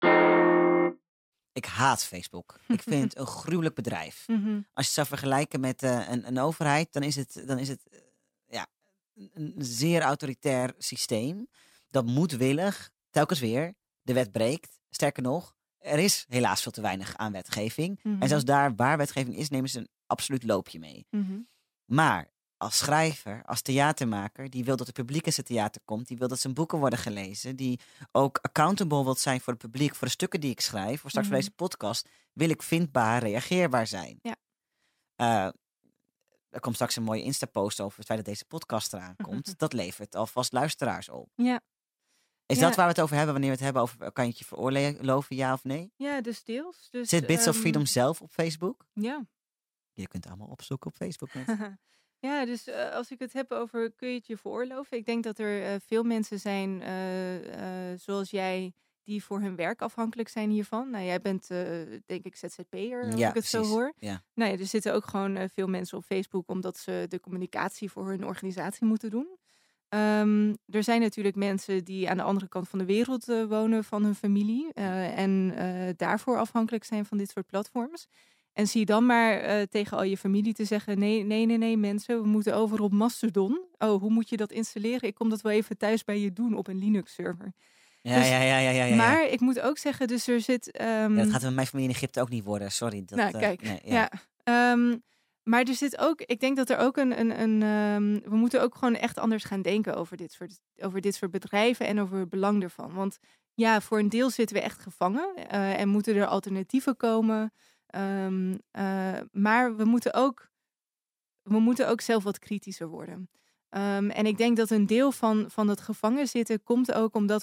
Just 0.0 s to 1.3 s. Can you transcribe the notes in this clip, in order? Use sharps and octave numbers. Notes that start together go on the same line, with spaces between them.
F3 C4 D#4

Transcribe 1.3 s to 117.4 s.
ik haat Facebook. Ik vind het een gruwelijk bedrijf. Mhm. Als je het zou vergelijken met eh, een, een overheid, dan is het, dan is het eh, ja, een, zeer autoritair systeem. Dat moedwillig, telkens weer, de wet breekt. Sterker nog, er is helaas veel te weinig aan wetgeving. Mhm. En zelfs daar waar wetgeving is, nemen ze een absoluut loopje mee. Mhm. Maar als schrijver, als theatermaker, die wil dat het publiek in zijn theater komt, die wil dat zijn boeken worden gelezen, die ook accountable wil zijn voor het publiek, voor de stukken die ik schrijf, voor straks voor Mhm. deze podcast, wil ik vindbaar, reageerbaar zijn. Ja. Eh, er komt straks een mooie Insta-post over het feit dat deze podcast eraan komt. dat levert alvast luisteraars op. Ja. Is Ja. dat waar we het over hebben wanneer we het hebben over kan je het je veroorloven, ja of nee? ja, dus deels. Dus, Zit Bits of ehm, Freedom zelf op Facebook? Ja. Je kunt het allemaal opzoeken op Facebook. ja, dus eh, als ik het heb over kun je het je veroorloven? Ik denk dat er eh, veel mensen zijn eh, zoals jij die voor hun werk afhankelijk zijn hiervan. Nou, jij bent denk ik ZZP'er, als ja, ik het zo hoor. Ja. Nou ja, er zitten ook gewoon veel mensen op Facebook omdat ze de communicatie voor hun organisatie moeten doen. Ehm, er zijn natuurlijk mensen die aan de andere kant van de wereld wonen van hun familie en daarvoor afhankelijk zijn van dit soort platforms. En zie dan maar eh, tegen al je familie te zeggen: nee, nee, nee, nee, mensen, we moeten over op Mastodon. Oh, hoe moet je dat installeren? Ik kom dat wel even thuis bij je doen op een Linux-server. Ja, Dus- ja, ja, ja, ja, ja. Maar ik moet ook zeggen, dus er zit. ehm, Ja, dat gaat met mijn familie in Egypte ook niet worden. Sorry. Dat, nou, eh, kijk, nee, ja. Ehm, maar er zit ook, ik denk dat er ook een, een, een ehm, we moeten ook gewoon echt anders gaan denken over dit, soort, over dit soort bedrijven en over het belang ervan. Want ja, voor een deel zitten we echt gevangen eh, en moeten er alternatieven komen. Ehm, eh, maar we moeten, ook, we moeten ook zelf wat kritischer worden. Ehm, en ik denk dat een deel van, van dat gevangen zitten komt ook omdat